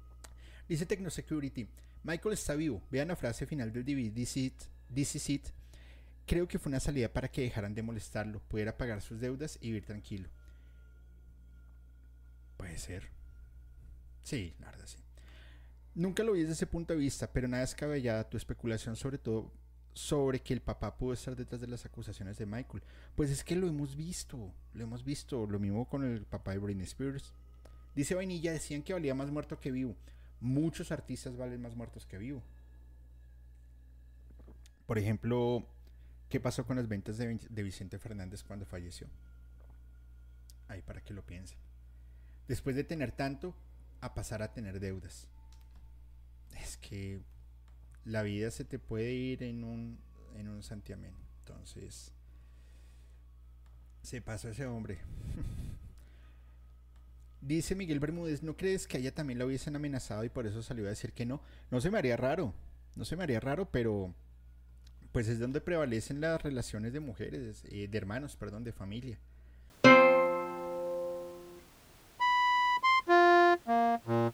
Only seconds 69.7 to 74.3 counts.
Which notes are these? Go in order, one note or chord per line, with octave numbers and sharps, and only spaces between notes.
F3 C4 C5
B5
C6
F4
A#3
A#2